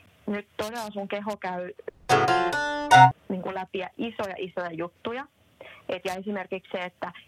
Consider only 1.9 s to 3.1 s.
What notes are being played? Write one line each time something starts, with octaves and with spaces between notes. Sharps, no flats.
A2 C#3 F#3 B3
F3 F#3 F4
D4
C3 F5 F#5 A#5